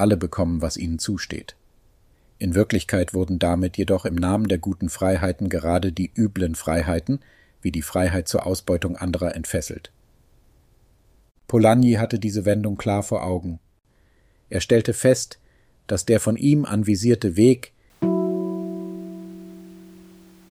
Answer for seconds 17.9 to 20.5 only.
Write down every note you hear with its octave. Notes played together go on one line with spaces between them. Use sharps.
F#3 E4